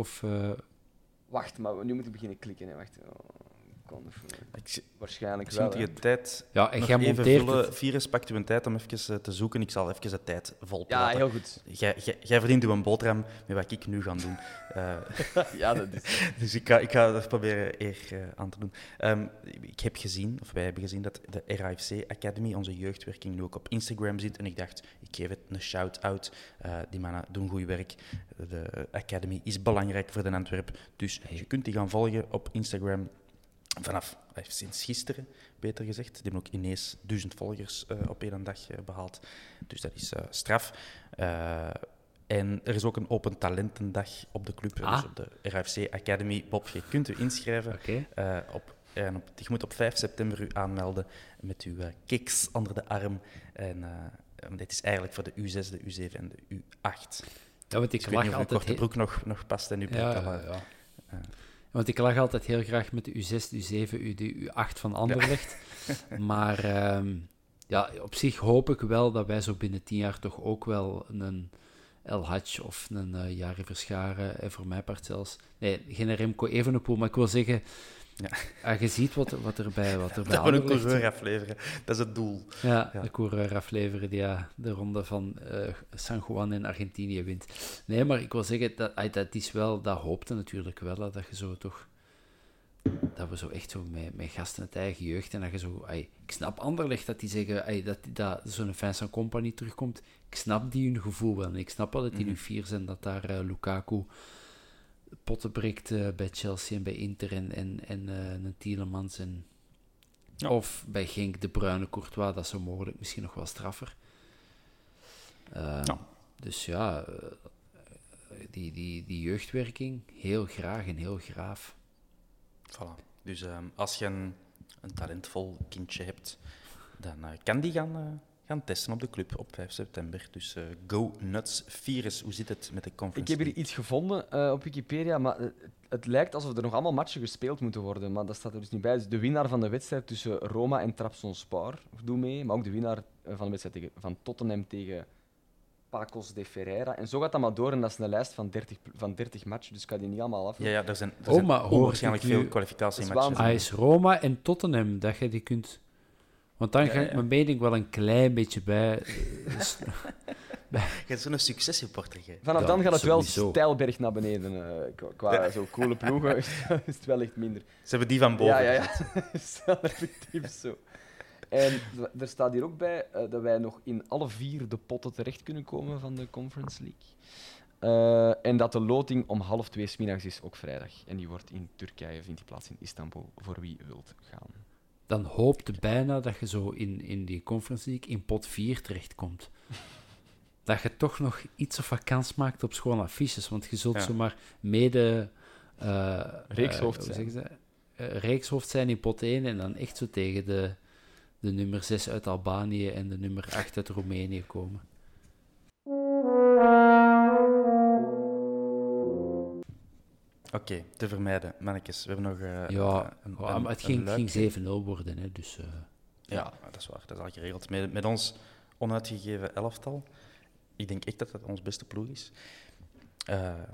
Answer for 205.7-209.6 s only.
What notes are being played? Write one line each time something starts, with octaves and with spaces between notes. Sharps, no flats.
C#4
B3
A#3
B3
A#3
B2
F2